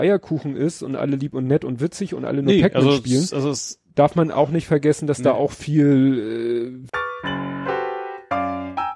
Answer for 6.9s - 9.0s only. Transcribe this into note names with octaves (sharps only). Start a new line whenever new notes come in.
B4 C#6 D6 F6 A6
F#1 F#2 A6 F#7
F#4 G4 A4 B4 C5
F#2 D5 F5 D6
G5 G#5 A#5 E6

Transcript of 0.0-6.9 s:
Eierkuchen ist und alle lieb und nett und witzig und alle nur Nee, Pac-Man also, spielen, es- also es, darf man auch nicht vergessen, dass da Nee. auch viel,